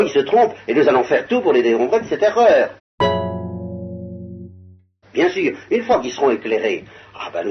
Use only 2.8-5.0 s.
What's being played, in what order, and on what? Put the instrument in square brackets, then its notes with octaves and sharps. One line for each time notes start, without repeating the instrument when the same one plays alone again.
[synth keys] F#2 [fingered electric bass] A#2 F3 F#3 [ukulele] G#4 C#5 E5 [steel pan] B5